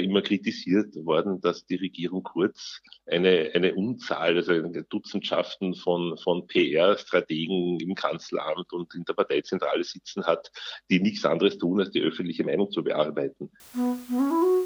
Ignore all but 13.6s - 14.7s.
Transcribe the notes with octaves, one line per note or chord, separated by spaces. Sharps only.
B3
B3
C#4
E4
F#4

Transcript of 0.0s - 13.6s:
immer kritisiert worden, dass die Regierung Kurz eine, eine Unzahl, also Dutzendschaften von, von PR-Strategen im Kanzleramt und in der Parteizentrale sitzen hat, die nichts anderes tun, als die öffentliche Meinung zu bearbeiten.